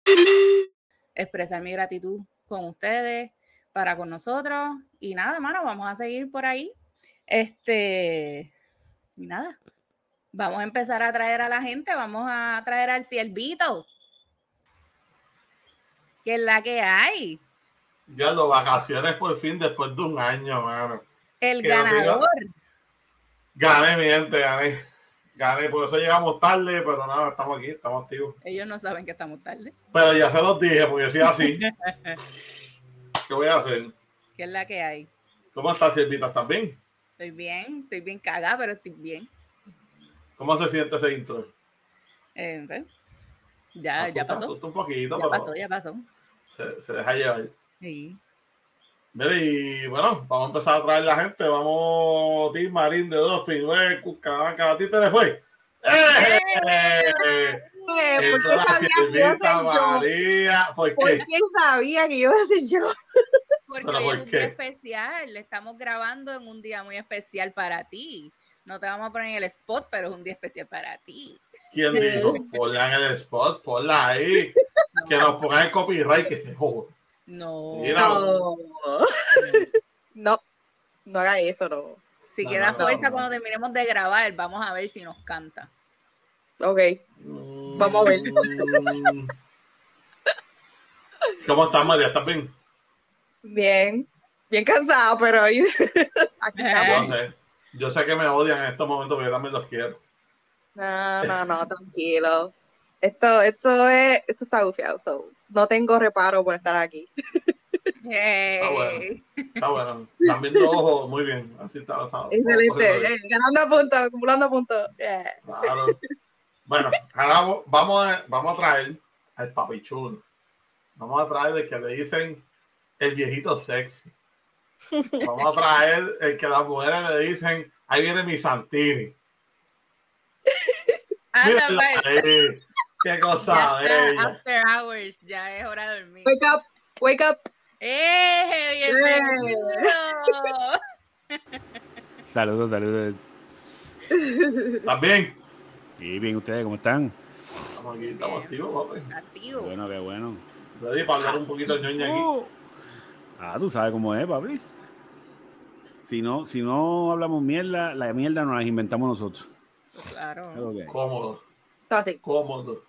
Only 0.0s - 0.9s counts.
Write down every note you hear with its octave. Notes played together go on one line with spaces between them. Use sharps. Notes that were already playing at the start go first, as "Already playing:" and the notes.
G4
F4
G4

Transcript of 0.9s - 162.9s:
expresar mi gratitud con ustedes, para con nosotros. Y nada, mano, vamos a seguir por ahí. Este, nada, Vamos a empezar a traer a la gente, vamos a traer al Ciervito. Que es la que hay. Ya lo vacaciones por fin después de un año, mano. El ganador. Gané, mi gente, gané. Gané, por eso llegamos tarde, pero nada, estamos aquí, estamos activos. Ellos no saben que estamos tarde. Pero ya se los dije, porque yo soy así. ¿Qué voy a hacer? ¿Qué es la que hay? ¿Cómo estás, Silvita? ¿Estás bien? Estoy bien, estoy bien cagada, pero estoy bien. ¿Cómo se siente ese intro? Eh, ya, ya pasó. Un poquito, ya pasó, ya pasó. Se, deja llevar. Sí. Mire, y bueno, vamos a empezar a traer la gente. Vamos, Tim Marín de dos, Pinuel, Cucabaca, ¿a ti te le fue? ¡Eh! ¡Eh! ¿Por qué sabía que María. ¿Por, ¿Por qué? sabía que iba a ser yo? Porque hoy es un día especial. Estamos grabando en un día muy especial para ti. No te vamos a poner en el spot, pero es un día especial para ti. ¿Quién dijo? Ponla en el spot, ponla ahí. Que nos pongan el copyright que se joda. No. No. no. No haga eso, no. Si queda fuerza cuando terminemos de grabar, vamos a ver si nos canta. Ok. Mm. Vamos a ver. ¿Cómo estás, María? ¿Estás bien? Bien. Bien cansado, pero aquí estamos. Yo sé que me odian en estos momentos, pero yo también los quiero. No, no, no, tranquilo. Esto, esto es, esto está gufiado, so. no tengo reparo por estar aquí. Está bueno. Está bueno. Están viendo ojos, muy bien. Así está. está Excelente. Eh, ganando puntos, acumulando puntos. Claro. Bueno, ahora vamos a, vamos a traer al papichulo. Vamos a traer el que le dicen el viejito sexy. Vamos a traer el que las mujeres le dicen, ahí viene mi Santini. ahí, qué cosa bella. After hours, ya es hora de dormir. Wake up, wake up. ¡Eh! ¡Bienvenido! saludos, saludos. ¿Estás bien? Sí, bien, ¿ustedes cómo están? Estamos aquí, estamos activos, papi. Activo. Bueno, qué bueno. Ready para hablar un poquito de ñoña aquí. Ah, tú sabes cómo es, papi. Si no, si no hablamos mierda, la mierda nos la inventamos nosotros. Claro. Cómodo. Fácil. Cómodo.